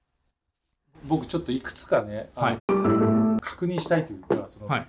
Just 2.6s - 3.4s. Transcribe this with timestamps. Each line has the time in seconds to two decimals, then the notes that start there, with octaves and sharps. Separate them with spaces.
2.69 G3 D6
2.84 A2 E6
3.01 A3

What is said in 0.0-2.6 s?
僕ちょっといくつかね、あのはい。